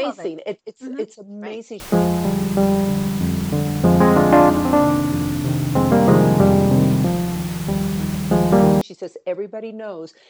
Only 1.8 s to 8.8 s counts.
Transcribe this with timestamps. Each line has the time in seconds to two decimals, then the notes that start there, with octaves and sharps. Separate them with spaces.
1.92 F2 F3 G#3
2.25 D3 G3
2.57 F2 G3
2.88 D3
3.20 F2
3.52 D3
3.84 F2 F3 G#3
4.00 G#3 C4
4.16 D3 D4 F4
4.33 D4 F4
4.48 F2 D#4
4.57 D4
4.65 C4
4.73 A#3 D4
4.80 C3 D#3
5.12 F2
5.45 C3 D#3
5.75 F2 G#3 C4
5.92 G3 A#3
6.08 C3 D#3 F3 G#3
6.39 F2 G3
6.71 C3
6.77 D#3
7.03 D#2 F3
7.36 D#3
7.68 D#2 G3
8.00 D#3
8.31 D#2 F3 G#3
8.52 G3 A#3
8.63 D#3